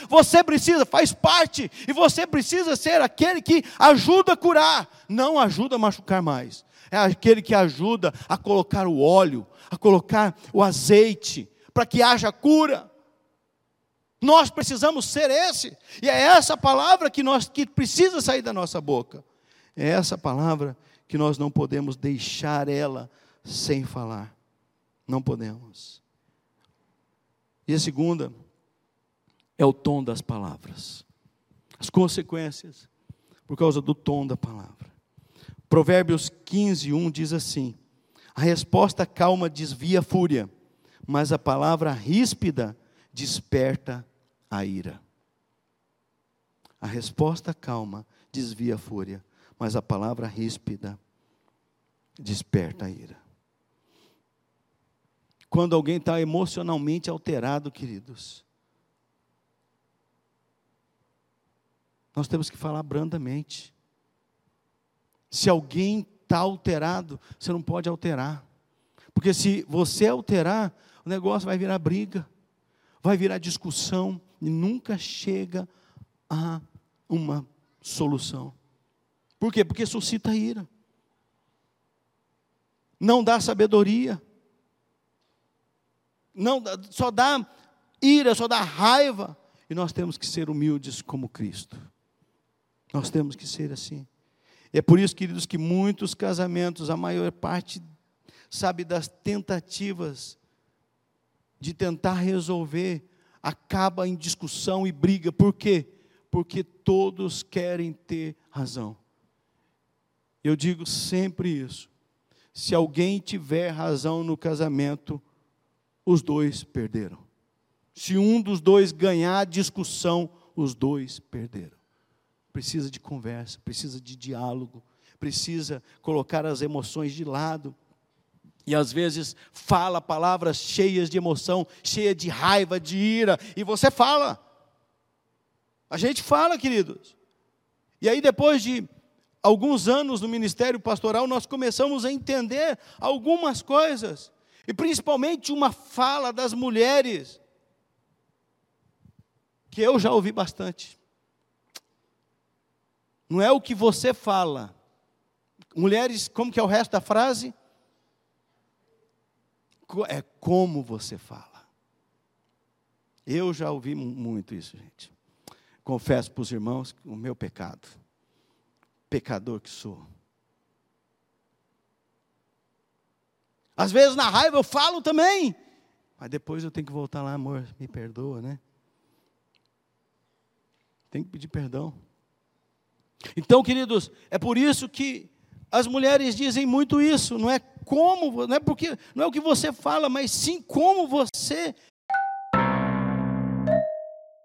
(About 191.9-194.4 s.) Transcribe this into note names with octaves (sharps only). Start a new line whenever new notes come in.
G5 F#6
C2 B2 C5 A#5 E6
D#5 E5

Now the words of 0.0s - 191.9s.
Você precisa, faz parte. E você precisa ser aquele que ajuda a curar, não ajuda a machucar mais é aquele que ajuda a colocar o óleo, a colocar o azeite, para que haja cura. Nós precisamos ser esse, e é essa palavra que, nós, que precisa sair da nossa boca. É essa palavra que nós não podemos deixar ela sem falar. Não podemos. E a segunda é o tom das palavras. As consequências por causa do tom da palavra. Provérbios 15, 1 diz assim: A resposta calma desvia a fúria, mas a palavra ríspida desperta a ira. A resposta calma desvia a fúria, mas a palavra ríspida desperta a ira. Quando alguém está emocionalmente alterado, queridos, nós temos que falar brandamente. Se alguém está alterado, você não pode alterar. Porque se você alterar, o negócio vai virar briga, vai virar discussão e nunca chega a uma solução. Por quê? Porque suscita ira. Não dá sabedoria. Não só dá ira, só dá raiva. E nós temos que ser humildes como Cristo. Nós temos que ser assim. É por isso, queridos, que muitos casamentos, a maior parte, sabe, das tentativas de tentar resolver, acaba em discussão e briga. Por quê? Porque todos querem ter razão. Eu digo sempre isso. Se alguém tiver razão no casamento, os dois perderam. Se um dos dois ganhar a discussão, os dois perderam precisa de conversa, precisa de diálogo, precisa colocar as emoções de lado. E às vezes fala palavras cheias de emoção, cheia de raiva, de ira, e você fala. A gente fala, queridos. E aí depois de alguns anos no ministério pastoral, nós começamos a entender algumas coisas, e principalmente uma fala das mulheres, que eu já ouvi bastante. Não é o que você fala. Mulheres, como que é o resto da frase? É como você fala. Eu já ouvi muito isso, gente. Confesso para os irmãos o meu pecado. Pecador que sou. Às vezes na raiva eu falo também. Mas depois eu tenho que voltar lá, amor, me perdoa, né? Tem que pedir perdão. Então, queridos, é por isso que as mulheres dizem muito isso, não é como, não é porque não é o que você fala, mas sim como você